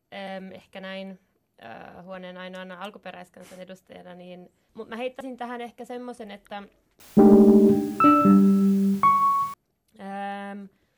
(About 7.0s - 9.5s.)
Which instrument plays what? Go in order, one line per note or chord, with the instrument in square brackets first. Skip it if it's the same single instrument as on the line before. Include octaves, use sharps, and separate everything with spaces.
[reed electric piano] G#3 A3 D4 D#4 G4
D4 E6
G3
C#6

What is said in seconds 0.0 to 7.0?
ehkä näin äh, huoneen ainoana alkuperäiskansan edustajana, niin mutta mä heittäisin tähän ehkä semmoisen, että